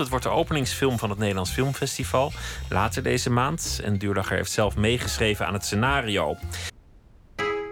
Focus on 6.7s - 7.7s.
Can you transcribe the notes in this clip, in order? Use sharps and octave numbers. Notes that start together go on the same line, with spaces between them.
E4 G#4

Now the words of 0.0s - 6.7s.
Het wordt de openingsfilm van het Nederlands Filmfestival. Later deze maand. En Duurlacher heeft zelf meegeschreven aan het scenario.